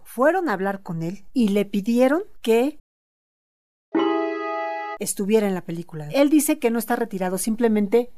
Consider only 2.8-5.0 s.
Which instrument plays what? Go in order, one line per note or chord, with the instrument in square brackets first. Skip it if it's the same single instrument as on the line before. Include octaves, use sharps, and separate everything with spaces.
[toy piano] E4 G4 C6 [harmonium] G#4 E5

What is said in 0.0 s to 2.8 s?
fueron a hablar con él y le pidieron que